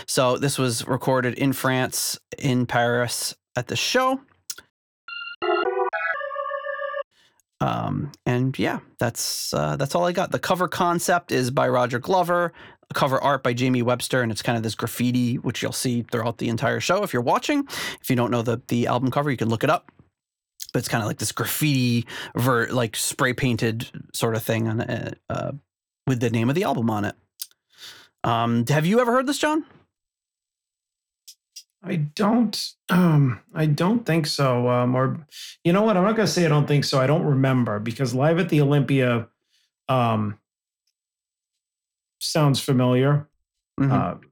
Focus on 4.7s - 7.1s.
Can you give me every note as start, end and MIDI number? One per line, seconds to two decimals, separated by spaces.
5.08 5.34 89
5.42 5.63 65
5.42 5.63 66
5.42 5.63 68
5.42 5.63 76
5.42 5.63 89
5.65 5.88 66
5.65 5.88 67
5.65 5.88 71
5.93 6.13 76
5.93 6.13 78
5.93 6.13 80
6.14 7.02 73
6.14 7.02 74